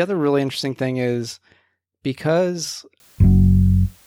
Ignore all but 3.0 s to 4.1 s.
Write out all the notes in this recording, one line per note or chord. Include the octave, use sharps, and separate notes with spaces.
F#1 F#2